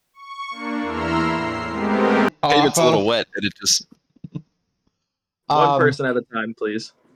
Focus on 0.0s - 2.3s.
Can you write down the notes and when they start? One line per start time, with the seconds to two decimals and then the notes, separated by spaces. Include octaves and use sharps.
0.13 C#6
0.50 A#3 D4
0.82 E2 E4 A#5 C6 E6 F6
1.33 A2 C7
1.67 G#3 A3 B3 C4 G4 A#4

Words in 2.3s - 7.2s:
off Pavement's a little wet, and it just One Um, person at a time, please.